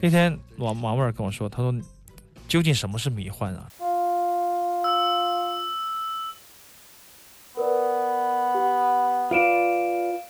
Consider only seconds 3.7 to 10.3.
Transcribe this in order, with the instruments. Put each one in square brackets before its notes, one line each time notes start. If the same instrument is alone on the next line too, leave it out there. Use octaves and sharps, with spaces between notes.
[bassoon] F4
[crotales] E6
[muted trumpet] B3 [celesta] A#4 B4 D5
[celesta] G4 F#5
[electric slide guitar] F4 B4 D5 [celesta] F5 D7 E7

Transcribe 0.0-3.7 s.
那天王王妹儿跟我说，他说。究竟什么是迷幻啊？